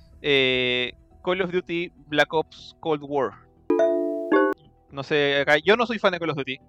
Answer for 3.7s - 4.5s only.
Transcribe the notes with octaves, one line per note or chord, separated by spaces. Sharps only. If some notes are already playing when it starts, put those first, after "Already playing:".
Already playing: D4 F4 A4
E5
D#4 G4 C5